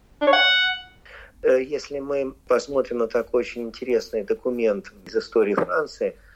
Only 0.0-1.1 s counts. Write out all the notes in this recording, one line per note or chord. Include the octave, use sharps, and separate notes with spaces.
D4
C#5
F#5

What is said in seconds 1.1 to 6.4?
Э, если мы посмотрим на такой очень интересный документ из истории Франции,